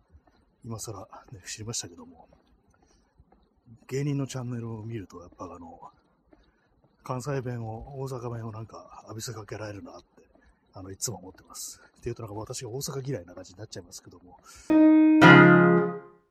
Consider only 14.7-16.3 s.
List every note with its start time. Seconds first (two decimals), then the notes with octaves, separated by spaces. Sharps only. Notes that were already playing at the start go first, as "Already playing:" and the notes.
Already playing: D#4
15.22 C#3 F3 G#3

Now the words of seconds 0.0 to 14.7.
今更ね、知りましたけども、芸人のチャンネルを見ると、やっぱあの、関西弁を、大阪弁をなんか浴びせかけられるなって、あの、いつも思ってます。っていうとなんか私が大阪嫌いな感じになっちゃいますけども、